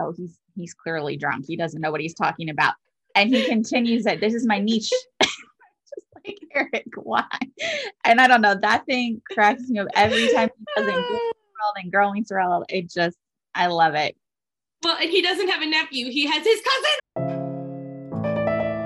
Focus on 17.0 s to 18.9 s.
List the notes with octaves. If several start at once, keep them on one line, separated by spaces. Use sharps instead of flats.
C#3 F3 E5
A2 E3
D5
D5
E5
E5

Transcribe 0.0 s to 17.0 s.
oh, he's he's clearly drunk. He doesn't know what he's talking about. And he continues it. This is my niche. just like Eric, why? And I don't know. That thing cracks me up every time he does it. in Girl Meets World and growing World. It just I love it. Well, and he doesn't have a nephew. He has his cousin